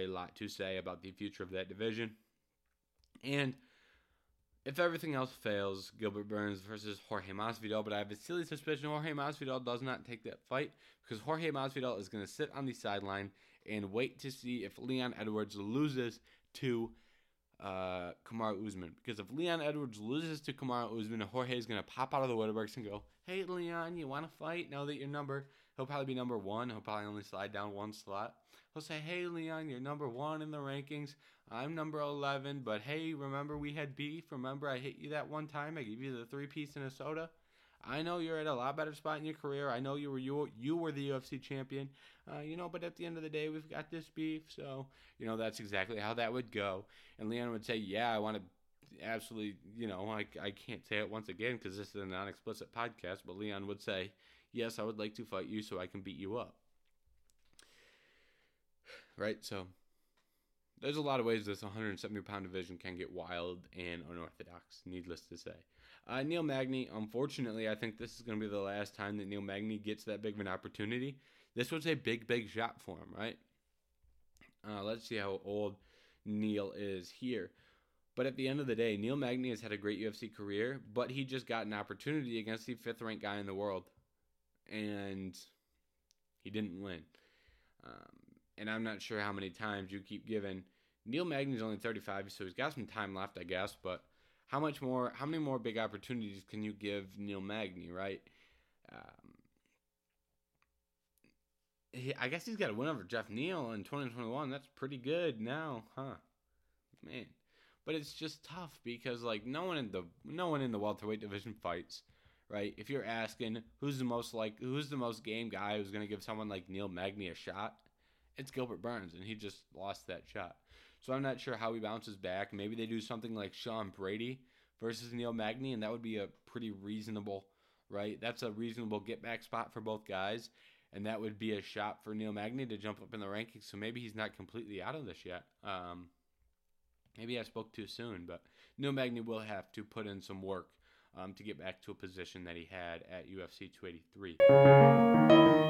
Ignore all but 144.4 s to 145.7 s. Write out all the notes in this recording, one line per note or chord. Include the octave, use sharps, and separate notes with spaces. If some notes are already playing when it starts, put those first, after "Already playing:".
Already playing: C#5
C#3
C#3
A#3
A#3
D#3
E4 D#5
D#3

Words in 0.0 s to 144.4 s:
a lot to say about the future of that division. And if everything else fails, Gilbert Burns versus Jorge Masvidal, but I have a silly suspicion Jorge Masvidal does not take that fight because Jorge Masvidal is going to sit on the sideline and wait to see if Leon Edwards loses to uh, Kamaru Usman. Because if Leon Edwards loses to Kamaru Usman, Jorge is going to pop out of the woodworks and go, "Hey, Leon, you want to fight? Now that you're number, he'll probably be number one. He'll probably only slide down one slot. He'll say, "Hey, Leon, you're number one in the rankings. I'm number eleven, but hey, remember we had beef? Remember I hit you that one time? I gave you the three piece in a soda." I know you're at a lot better spot in your career. I know you were you you were the UFC champion, uh, you know. But at the end of the day, we've got this beef, so you know that's exactly how that would go. And Leon would say, "Yeah, I want to absolutely, you know, I I can't say it once again because this is a non-explicit podcast." But Leon would say, "Yes, I would like to fight you so I can beat you up." Right, so there's a lot of ways this 170 pound division can get wild and unorthodox, needless to say. Uh, Neil Magny, unfortunately, I think this is going to be the last time that Neil Magny gets that big of an opportunity. This was a big, big shot for him, right? Uh, let's see how old Neil is here. But at the end of the day, Neil Magny has had a great UFC career, but he just got an opportunity against the fifth ranked guy in the world. And he didn't win. Um, and I'm not sure how many times you keep giving. Neil Magny's only 35, so he's got some time left, I guess. But how much more? How many more big opportunities can you give Neil Magny, right? Um, he, I guess he's got a win over Jeff Neal in 2021. That's pretty good now, huh? Man, but it's just tough because like no one in the no one in the welterweight division fights, right? If you're asking who's the most like who's the most game guy who's gonna give someone like Neil Magny a shot, it's Gilbert Burns, and he just lost that shot. So I'm not sure how he bounces back. Maybe they do something like Sean Brady versus Neil Magny, and that would be a pretty reasonable, right? That's a reasonable get back spot for both guys and that would be a shot for Neil Magny to jump up in the rankings. So maybe he's not completely out of this yet. Um, maybe I spoke too soon, but Neil Magny will have to put in some work um, to get back to a position that he had at UFC 283.